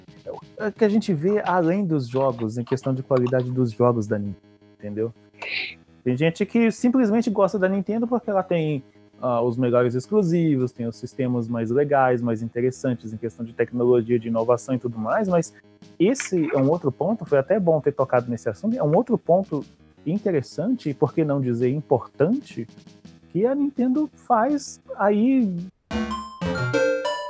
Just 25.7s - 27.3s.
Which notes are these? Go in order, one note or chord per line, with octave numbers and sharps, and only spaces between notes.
C#2 A3
C6
F2 F3
B2 F6
D4 A#4 C5
D5 B5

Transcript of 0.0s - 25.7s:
é que a gente vê além dos jogos, em questão de qualidade dos jogos da Nintendo, entendeu? Tem gente que simplesmente gosta da Nintendo porque ela tem uh, os melhores exclusivos, tem os sistemas mais legais, mais interessantes em questão de tecnologia, de inovação e tudo mais, mas esse é um outro ponto, foi até bom ter tocado nesse assunto, é um outro ponto interessante, e por que não dizer importante, que a Nintendo faz aí